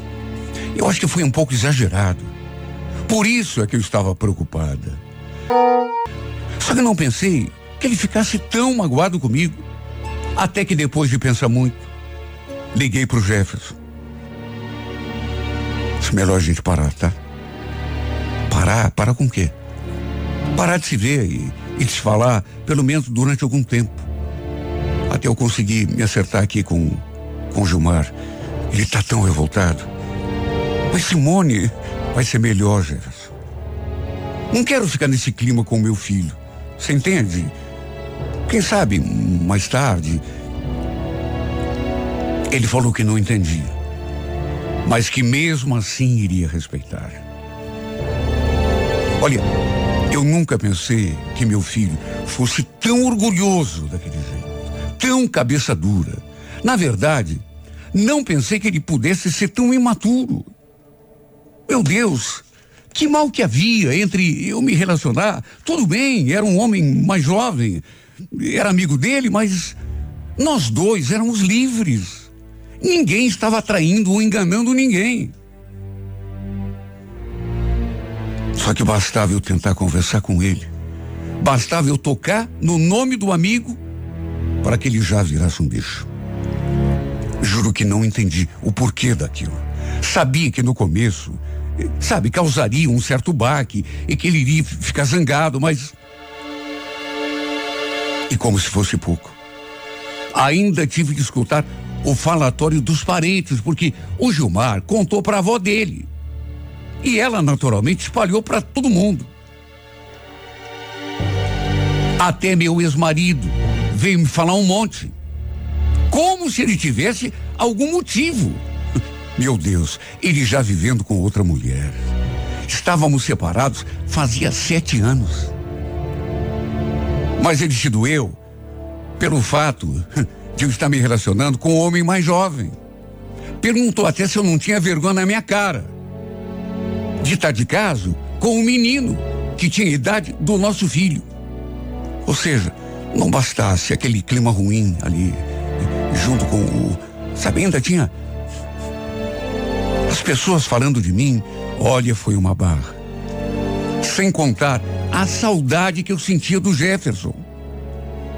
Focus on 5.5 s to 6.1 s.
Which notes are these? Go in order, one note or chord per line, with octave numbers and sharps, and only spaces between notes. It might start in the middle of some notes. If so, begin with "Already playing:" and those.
Already playing: B3 A#4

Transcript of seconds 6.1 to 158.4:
Só que não pensei que ele ficasse tão magoado comigo. Até que depois de pensar muito, liguei para o Jefferson. Melhor a gente parar, tá? Parar? Parar com o quê? Parar de se ver e, e de se falar, pelo menos durante algum tempo. Até eu conseguir me acertar aqui com, com o Gilmar. Ele está tão revoltado. Mas Simone vai ser melhor, Jefferson. Não quero ficar nesse clima com o meu filho. Você entende? Quem sabe mais tarde. Ele falou que não entendia, mas que mesmo assim iria respeitar. Olha, eu nunca pensei que meu filho fosse tão orgulhoso daquele jeito tão cabeça dura. Na verdade, não pensei que ele pudesse ser tão imaturo. Meu Deus, que mal que havia entre eu me relacionar. Tudo bem, era um homem mais jovem, era amigo dele, mas nós dois éramos livres. Ninguém estava traindo ou enganando ninguém. Só que bastava eu tentar conversar com ele. Bastava eu tocar no nome do amigo para que ele já virasse um bicho. Juro que não entendi o porquê daquilo. Sabia que no começo, sabe, causaria um certo baque e que ele iria ficar zangado, mas. E como se fosse pouco. Ainda tive que escutar o falatório dos parentes, porque o Gilmar contou para a avó dele. E ela, naturalmente, espalhou para todo mundo. Até meu ex-marido veio me falar um monte. Como se ele tivesse algum motivo. Meu Deus, ele já vivendo com outra mulher. Estávamos separados fazia sete anos. Mas ele se doeu pelo fato de eu estar me relacionando com um homem mais jovem. Perguntou até se eu não tinha vergonha na minha cara. De estar de caso com um menino que tinha a idade do nosso filho. Ou seja, não bastasse aquele clima ruim ali, junto com o. Sabe, ainda tinha. As pessoas falando de mim, olha, foi uma barra. Sem contar a saudade que eu sentia do Jefferson.